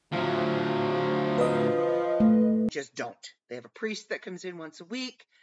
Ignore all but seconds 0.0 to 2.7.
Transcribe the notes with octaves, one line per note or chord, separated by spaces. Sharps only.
D2 F3 F#3
B4 D#5
A3